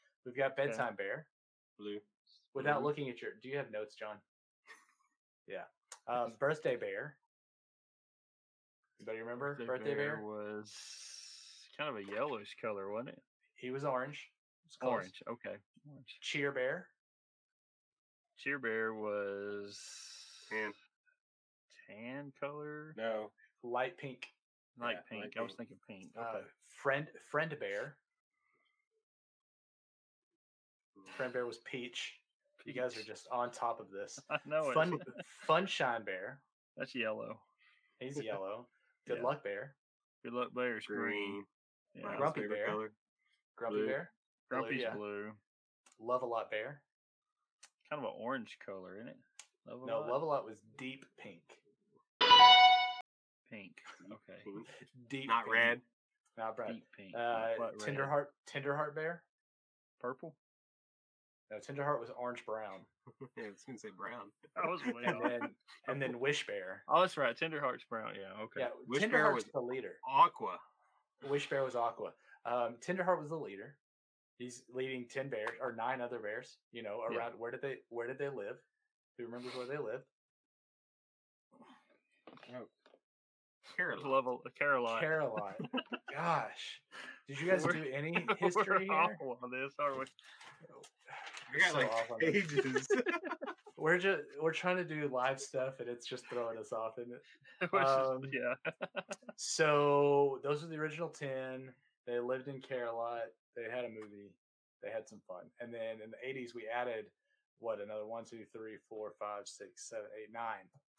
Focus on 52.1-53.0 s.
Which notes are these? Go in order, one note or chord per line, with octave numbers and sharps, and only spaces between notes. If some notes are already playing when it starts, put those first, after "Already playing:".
B4
B5
F#5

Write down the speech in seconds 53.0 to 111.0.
Pink. Okay. Deep Not pink. red. Not red. Deep pink. not Uh, quite red. Tenderheart Tenderheart bear. Purple. No, Tenderheart was orange brown. yeah, I was gonna say brown. I was way And off. then and then Wish Bear. Oh, that's right. Tenderheart's brown. Yeah. Okay. Yeah, Wish Bear Tenderheart's was- the leader. Aqua. Wish Bear was Aqua. Um, Tenderheart was the leader. He's leading ten bears or nine other bears. You know, Yeah. around where did they where did they live? Who remembers where they lived? Oh. Care-a-Lot. Love a, a Care-a-Lot. Care-a-Lot. Gosh, did you guys We're- do any We're history here? awful on this, are we? I got so like off on this. pages. We're just we're trying to do live stuff and it's just throwing us off, isn't it? Which is- Um, yeah. So those are the original ten. They lived in Care-a-Lot. They had a movie. They had some fun, and then in the '80s we added what another one, two, three, four, five, six, seven, eight, nine.